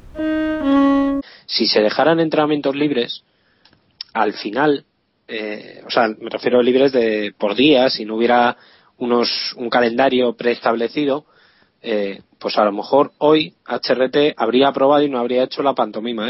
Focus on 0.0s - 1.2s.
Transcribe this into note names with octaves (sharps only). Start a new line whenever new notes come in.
D#4
C#4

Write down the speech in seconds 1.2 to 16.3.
Si se dejaran entrenamientos libres, al final eh, o sea, me refiero a libres de por días, si no hubiera unos un calendario preestablecido, eh, pues a lo mejor hoy HRT habría aprobado y no habría hecho la pantomima